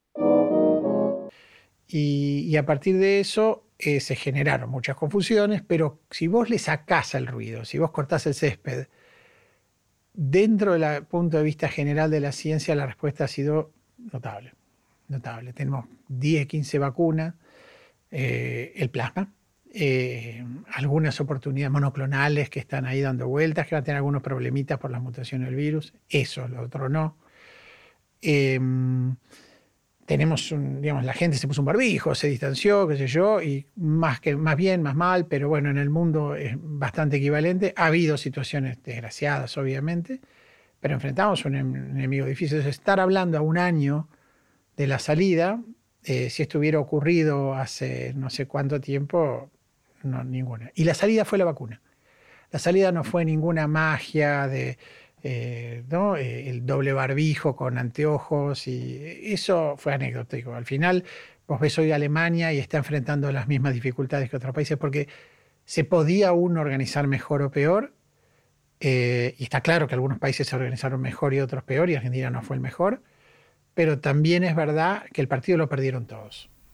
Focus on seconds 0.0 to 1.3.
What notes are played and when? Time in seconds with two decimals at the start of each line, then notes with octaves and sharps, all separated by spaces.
0.16 G#2 E3 G#3 B3 D#4 D5
0.49 G#2 D#3 F#3 A#3 D#4 D#5
0.80 C3 F3 G#3 C#5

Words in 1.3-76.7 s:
Y, a partir de eso eh, se generaron muchas confusiones, pero si vos le sacás el ruido, si vos cortás el césped, dentro del punto de vista general de la ciencia, la respuesta ha sido notable, notable. Tenemos 10, 15 vacunas, eh, el plasma, eh, algunas oportunidades monoclonales que están ahí dando vueltas, que van a tener algunos problemitas por las mutaciones del virus, eso, lo otro no. Em, tenemos, un, digamos, la gente se puso un barbijo, se distanció, qué sé yo, y más, que, más bien, más mal, pero bueno, en el mundo es bastante equivalente. Ha habido situaciones desgraciadas, obviamente, pero enfrentamos un enemigo difícil. estar hablando a un año de la salida, eh, si esto hubiera ocurrido hace no sé cuánto tiempo, no, ninguna. Y la salida fue la vacuna. La salida no fue ninguna magia de eh, ¿no? Eh, el doble barbijo con anteojos y eso fue anecdótico. Al final, vos ves hoy Alemania y está enfrentando las mismas dificultades que otros países porque se podía uno organizar mejor o peor, eh, y está claro que algunos países se organizaron mejor y otros peor, y Argentina no fue el mejor, pero también es verdad que el partido lo perdieron todos.